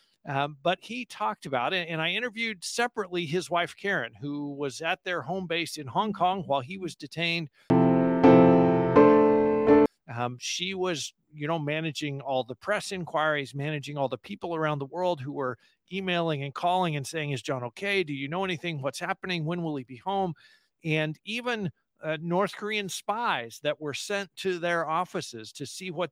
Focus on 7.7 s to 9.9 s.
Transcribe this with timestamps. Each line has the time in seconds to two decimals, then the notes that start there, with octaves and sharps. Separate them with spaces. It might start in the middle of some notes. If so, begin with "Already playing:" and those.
Already playing: C3 F3 C4 E4 A4
8.23 C3 F3 C4 E4 A4
8.96 A3 D4 A4 C5
9.67 A3 D4 A4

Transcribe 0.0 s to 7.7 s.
Um, but he talked about it, and I interviewed separately his wife Karen, who was at their home base in Hong Kong while he was detained.